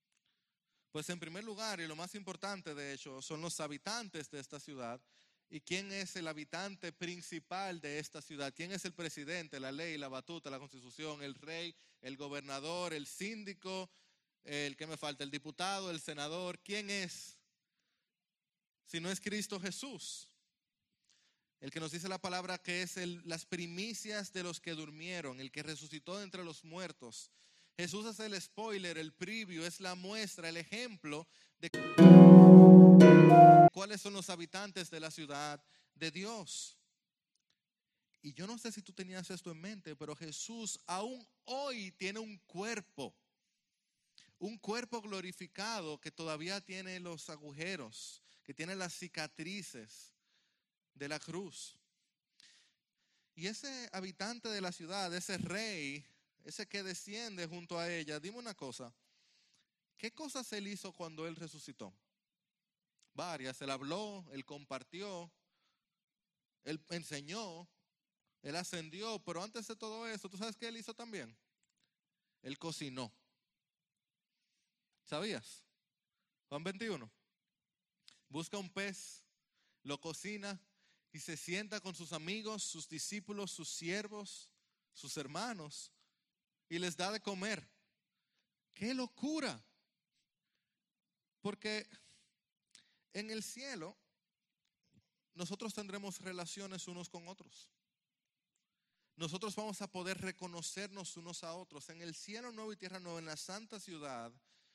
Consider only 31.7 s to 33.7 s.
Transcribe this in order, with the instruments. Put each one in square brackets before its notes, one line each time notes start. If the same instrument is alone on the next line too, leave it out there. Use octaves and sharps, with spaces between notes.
[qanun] D#5
[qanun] E3 C4 [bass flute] F#3
[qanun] D#3 F3 B4
[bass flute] F5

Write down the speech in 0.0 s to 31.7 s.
Pues en primer lugar, y lo más importante de hecho, son los habitantes de esta ciudad. ¿Y quién es el habitante principal de esta ciudad? ¿Quién es el presidente, la ley, la batuta, la constitución, el rey, el gobernador, el síndico, el que me falta, el diputado, el senador? ¿Quién es? Si no es Cristo Jesús. El que nos dice la palabra que es las primicias de los que durmieron, el que resucitó entre los muertos, Jesús es el spoiler, el preview, es la muestra, el ejemplo de